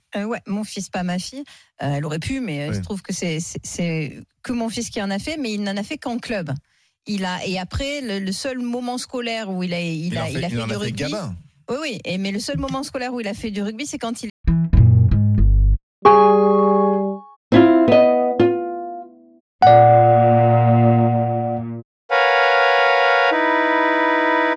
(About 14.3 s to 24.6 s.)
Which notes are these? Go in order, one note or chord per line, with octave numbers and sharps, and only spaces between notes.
E3
F#2 A#2
G#2
G1
G3 G#4 G#5 C#6
C4 E4 F4
B3 D#5
F4
A#2 D5 F#5
A#4 B4 C#5 F5 F#5 G#5
D#4 E4 B4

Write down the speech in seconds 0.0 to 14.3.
Euh, ouais, mon fils, pas ma fille. Euh, elle aurait pu, mais euh, il se trouve que c'est c'est- que mon fils qui en a fait, mais il n'en a fait qu'en club. Il a et après le, le seul moment scolaire où il a il, a en fait, il a il fait en du fait rugby. gamin. Oui, oui. Et mais le seul moment scolaire où il a fait du rugby, c'est quand il